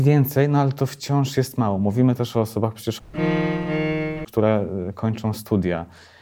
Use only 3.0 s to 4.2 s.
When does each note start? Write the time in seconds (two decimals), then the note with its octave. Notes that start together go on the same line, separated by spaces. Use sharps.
3.15 D#3 F3
3.67 D#3